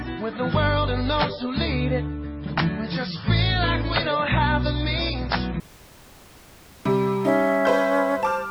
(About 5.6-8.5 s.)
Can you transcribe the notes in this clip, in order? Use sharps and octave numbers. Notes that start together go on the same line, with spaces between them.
C3 G3
C#4 D#4 E5
B4 C5 G6
C5 A5 D6 F6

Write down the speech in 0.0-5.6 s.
with the world and those who lead it. We just feel like we don't have the means